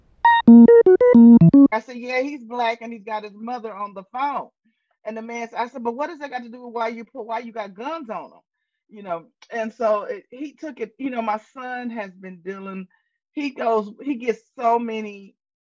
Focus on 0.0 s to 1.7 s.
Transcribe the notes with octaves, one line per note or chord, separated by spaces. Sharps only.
A#5
A#3
A#4
F#4
B4
A#3
E3
C#4